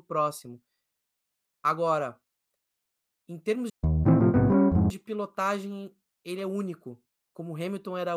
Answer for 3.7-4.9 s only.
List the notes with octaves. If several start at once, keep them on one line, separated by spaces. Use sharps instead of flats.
D#2
A2 D#3 E3 C4
A2 C3 F3
A#1 G#2 C3 B3
G3 C4 C#4
F2 G#2